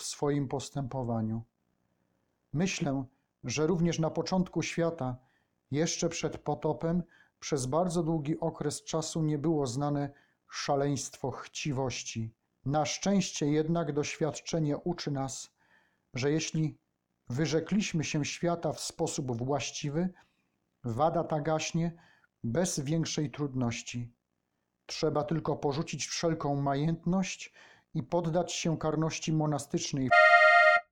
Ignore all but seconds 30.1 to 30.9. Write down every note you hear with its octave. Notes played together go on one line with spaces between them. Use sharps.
D#5 F5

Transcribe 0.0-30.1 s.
swoim postępowaniu. Myślę, że również na początku świata, jeszcze przed potopem, przez bardzo długi okres czasu nie było znane szaleństwo chciwości. Na szczęście jednak doświadczenie uczy nas, że jeśli wyrzekliśmy się świata w sposób właściwy, wada ta gaśnie bez większej trudności. Trzeba tylko porzucić wszelką majętność i poddać się karności monastycznej